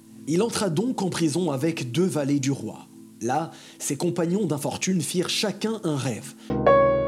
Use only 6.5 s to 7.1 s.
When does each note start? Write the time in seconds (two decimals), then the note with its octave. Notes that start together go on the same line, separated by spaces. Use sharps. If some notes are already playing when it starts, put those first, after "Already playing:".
Already playing: C#2 C3 D#3
6.67 C#5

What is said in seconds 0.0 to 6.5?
Il entra donc en prison avec deux valets du roi. Là, ses compagnons d'infortune firent chacun un rêve,